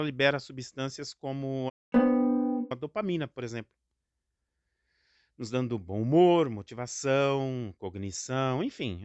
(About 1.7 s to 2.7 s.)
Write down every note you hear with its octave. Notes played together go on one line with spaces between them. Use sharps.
B3 D4 C5 G5